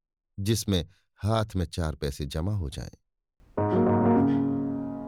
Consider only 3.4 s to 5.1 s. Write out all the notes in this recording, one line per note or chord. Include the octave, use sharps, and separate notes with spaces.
G#2
F#3 A#3
G#2
F#3 A#3
C#3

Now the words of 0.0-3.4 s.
जिसमें हाथ में चार पैसे जमा हो जाएँ।